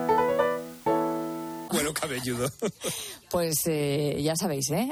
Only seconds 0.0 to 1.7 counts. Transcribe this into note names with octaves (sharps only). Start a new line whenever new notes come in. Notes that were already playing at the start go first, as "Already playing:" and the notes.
Already playing: E3 B3 E4
A4
B4
C#5
B4 D5
E3 B3 E4 A4 C#5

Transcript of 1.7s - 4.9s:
cuero cabelludo. Pues eh, ya sabéis, ¿eh?